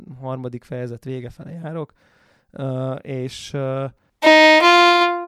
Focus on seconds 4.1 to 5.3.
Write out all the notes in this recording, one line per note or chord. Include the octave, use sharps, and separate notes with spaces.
D#4
F4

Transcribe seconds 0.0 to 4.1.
harmadik fejezet vége fele járok, és